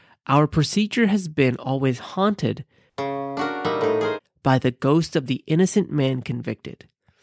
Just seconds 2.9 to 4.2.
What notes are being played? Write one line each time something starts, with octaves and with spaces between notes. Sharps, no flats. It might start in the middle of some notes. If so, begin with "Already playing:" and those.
C#3
D4 F#4 A#4
A#2 G3 D#4 E5
A2 D#4
G#4 A#4 C5